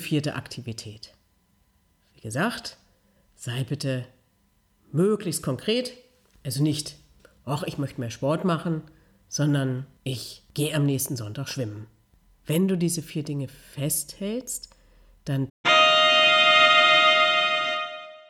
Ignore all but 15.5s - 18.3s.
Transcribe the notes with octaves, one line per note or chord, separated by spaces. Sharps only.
D#5 F5